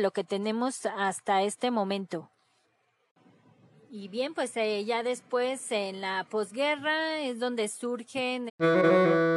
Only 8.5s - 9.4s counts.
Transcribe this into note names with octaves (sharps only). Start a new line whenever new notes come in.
E3
F#3
E3
F#3
E3